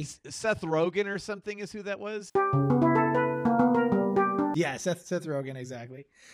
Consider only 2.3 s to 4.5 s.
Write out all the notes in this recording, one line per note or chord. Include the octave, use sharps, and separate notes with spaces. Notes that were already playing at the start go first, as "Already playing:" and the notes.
G4
C#3
B3
E4
A4
B4
A#3
B3
A#4
G3
G4
D4